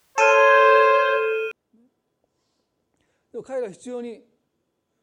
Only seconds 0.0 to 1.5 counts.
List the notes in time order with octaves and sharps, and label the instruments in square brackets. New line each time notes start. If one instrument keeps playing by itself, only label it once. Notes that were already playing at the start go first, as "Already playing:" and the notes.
[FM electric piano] A4 [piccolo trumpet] C5 [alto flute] C#5 [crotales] F6 D#7 E7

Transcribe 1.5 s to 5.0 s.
でも彼らは必要に